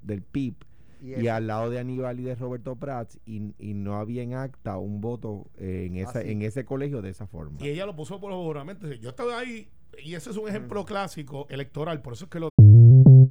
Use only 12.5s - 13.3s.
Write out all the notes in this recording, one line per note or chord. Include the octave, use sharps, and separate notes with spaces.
G#2
A#2
C3
C3